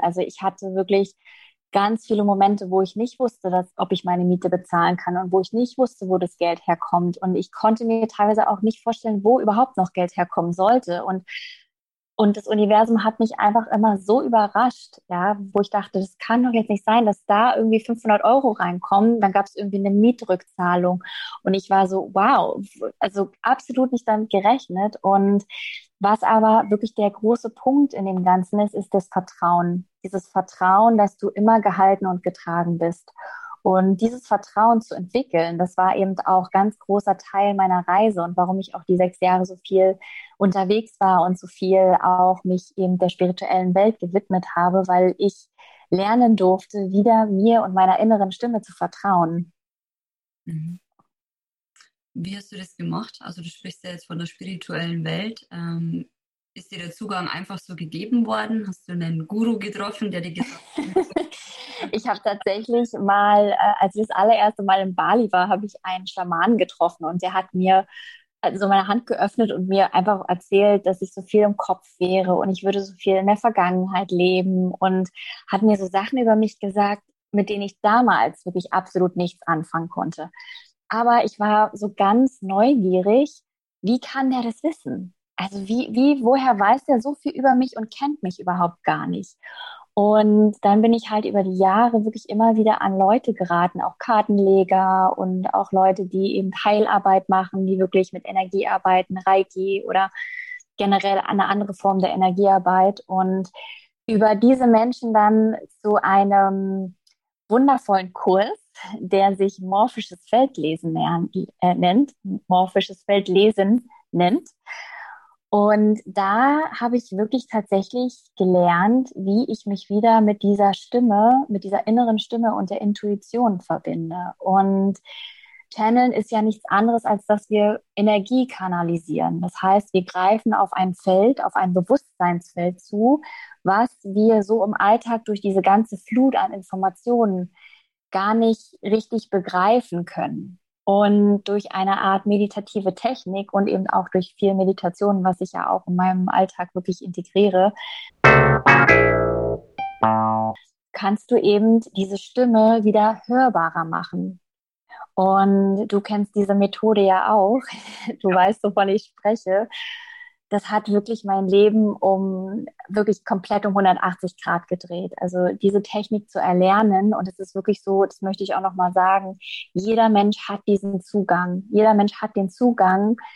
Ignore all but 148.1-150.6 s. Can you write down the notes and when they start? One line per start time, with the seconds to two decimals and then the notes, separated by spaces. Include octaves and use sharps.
148.24 C#2 C3 A3 F#4 C5
148.66 A#2 C#3 F3 A#3 C#4 F#4
148.87 A#1 E4 G#4
149.78 G5
150.03 A2